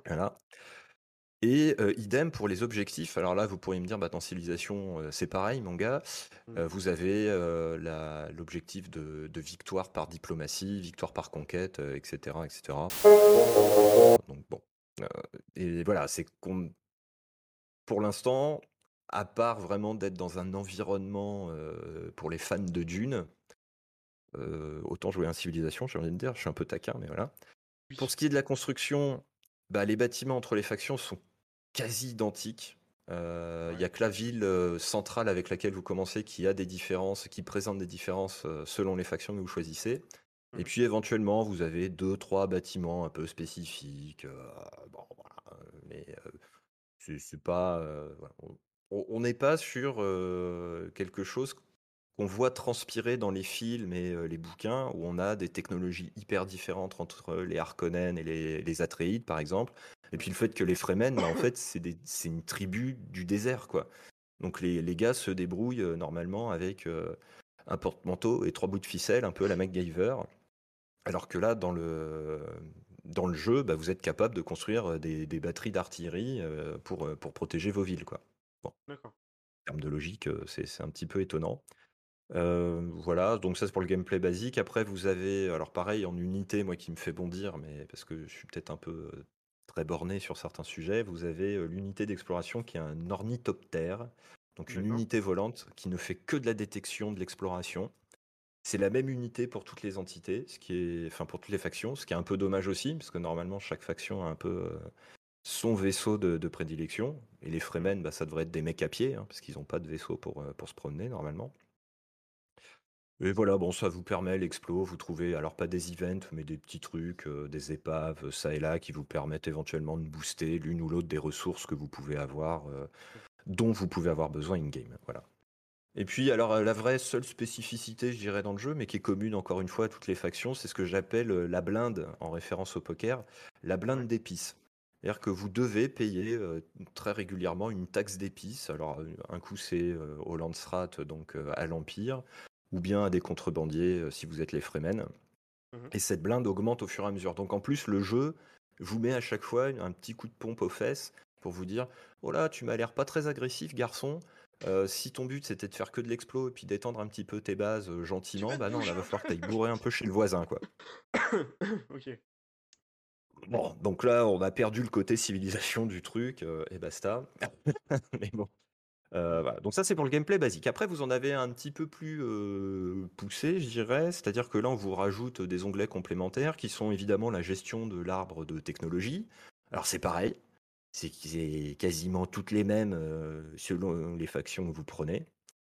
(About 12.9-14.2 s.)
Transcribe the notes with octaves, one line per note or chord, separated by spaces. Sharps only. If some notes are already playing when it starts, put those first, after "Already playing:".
G#3
A#2
G#2
G#2
A#2